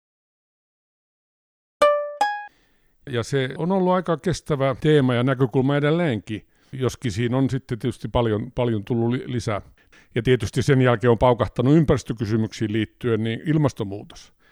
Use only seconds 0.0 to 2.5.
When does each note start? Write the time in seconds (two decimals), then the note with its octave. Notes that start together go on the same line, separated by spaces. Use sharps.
1.82 D5
2.21 G#5